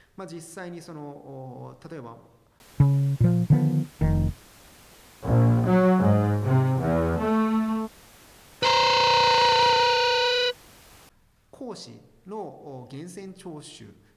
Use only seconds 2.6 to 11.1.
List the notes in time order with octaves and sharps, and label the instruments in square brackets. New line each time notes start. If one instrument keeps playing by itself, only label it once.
[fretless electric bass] C#3
A#2 F3
D3 D#3 F3 B3
F1 D#3
[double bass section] A#1
F#3
G#2
C3
E2
A3
[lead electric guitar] B4 C5 [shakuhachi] A#5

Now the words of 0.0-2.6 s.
まあ、実際にその例えば